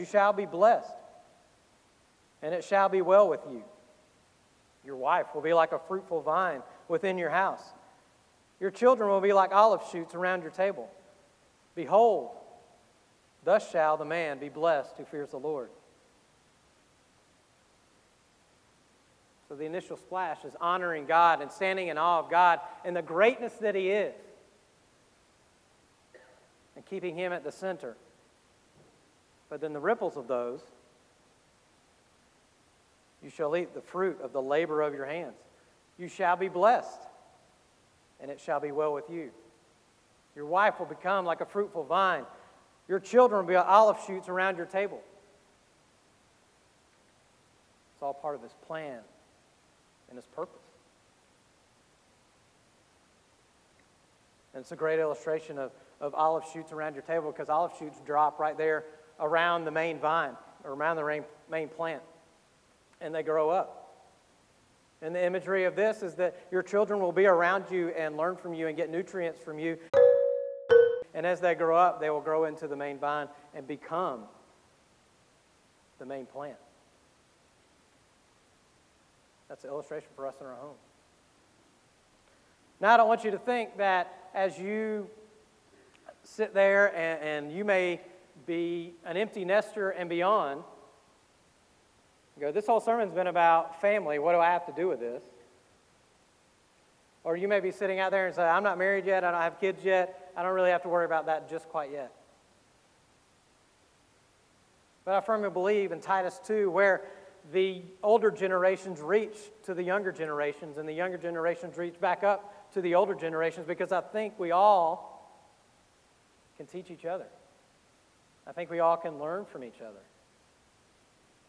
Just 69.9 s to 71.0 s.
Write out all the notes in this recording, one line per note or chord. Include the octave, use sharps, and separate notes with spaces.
B4 C#5
A#4 B4